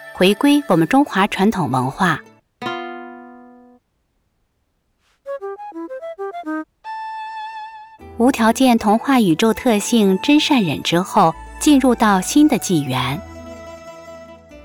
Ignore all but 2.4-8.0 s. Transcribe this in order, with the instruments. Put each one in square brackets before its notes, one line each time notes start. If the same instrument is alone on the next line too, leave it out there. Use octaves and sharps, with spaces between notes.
[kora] B3 F4
[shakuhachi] C#5
G4
G#5
E4
C5
E5
G4
F5
D#4
[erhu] A5